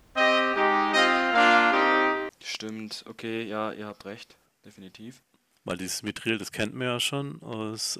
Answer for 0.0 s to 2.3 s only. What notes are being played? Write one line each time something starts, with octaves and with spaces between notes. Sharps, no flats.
C4 G4 D#5
G#3 D#4 G4
C4 F4 D#5
A#3 D4 F4 F5
C4 D#4 G4